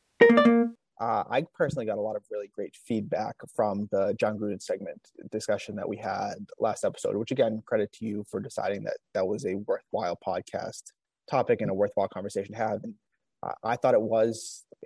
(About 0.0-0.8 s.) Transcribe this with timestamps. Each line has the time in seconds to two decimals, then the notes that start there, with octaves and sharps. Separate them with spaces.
0.22 A#4
0.29 A#3
0.37 D5
0.45 A#3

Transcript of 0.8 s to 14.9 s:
uh, I personally got a lot of really great feedback from the Jon Gruden segment discussion that we had last episode, which again, credit to you for deciding that that was a worthwhile podcast topic and a worthwhile conversation to have. And uh, I thought it was